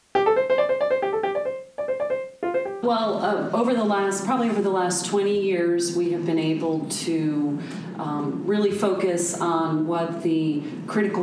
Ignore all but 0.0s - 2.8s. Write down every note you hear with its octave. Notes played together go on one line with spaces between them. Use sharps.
G4
A4
C5
C5
D5
C5
D5
C5
G4
A4
G4
D5
C5
D5
C5
D5
C5
F4
C5
G4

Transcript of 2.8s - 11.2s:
well, uh, over the last, probably over the last 20 years, we have been able to um, really focus on what the critical